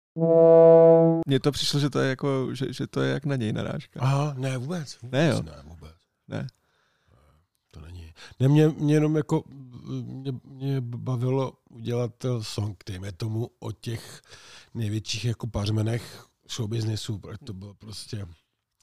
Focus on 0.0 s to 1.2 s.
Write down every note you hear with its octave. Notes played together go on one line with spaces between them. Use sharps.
E3